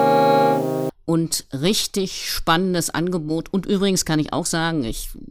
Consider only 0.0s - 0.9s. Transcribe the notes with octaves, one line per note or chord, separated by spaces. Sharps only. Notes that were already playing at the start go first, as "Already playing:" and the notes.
Already playing: C3 D#3 A#3 C#4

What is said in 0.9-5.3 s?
und richtig spannendes Angebot. Und übrigens kann ich auch sagen, ich